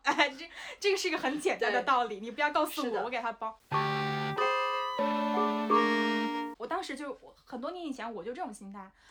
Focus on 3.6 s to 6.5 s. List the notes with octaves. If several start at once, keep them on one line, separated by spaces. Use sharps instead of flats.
D2 G4 A5 C#6
G#4 C5 G5 B5 D6 D#6 A6
A3 D4 C#5 B5
G#4 F#5
A#3 D4 G#4 A#4 C#6 D6